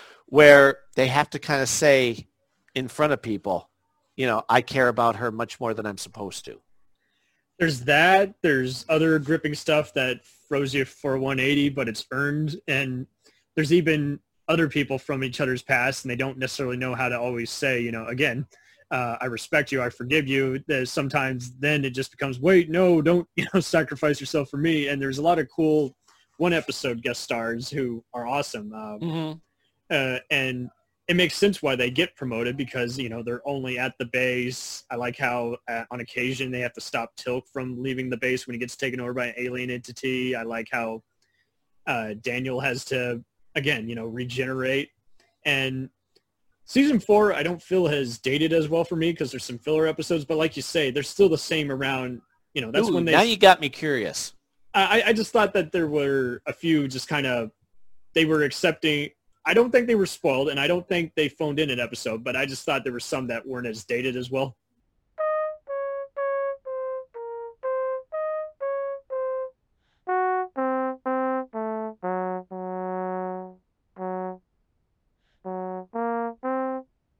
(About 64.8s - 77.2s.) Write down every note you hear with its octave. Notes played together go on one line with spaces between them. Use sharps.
D#5
C#5
C#5
C5
A#4
C5
D#5
C#5
C5
F#4
C4
C4
A3
F#3
F#3
F#3
F#3
A#3
C4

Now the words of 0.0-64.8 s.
where they have to kind of say in front of people you know i care about her much more than i'm supposed to there's that. There's other gripping stuff that throws you for 180, but it's earned. And there's even other people from each other's past, and they don't necessarily know how to always say, you know, again, uh, I respect you, I forgive you. There's sometimes then it just becomes, wait, no, don't, you know, sacrifice yourself for me. And there's a lot of cool one episode guest stars who are awesome. Uh, mm-hmm. uh, and it makes sense why they get promoted because you know they're only at the base. I like how uh, on occasion they have to stop Teal'c from leaving the base when he gets taken over by an alien entity. I like how uh, Daniel has to again, you know, regenerate. And season four, I don't feel has dated as well for me because there's some filler episodes. But like you say, they're still the same around. You know, that's Ooh, when they now you got me curious I, I just thought that there were a few just kind of they were accepting. I don't think they were spoiled, and I don't think they phoned in an episode, but I just thought there were some that weren't as dated as well.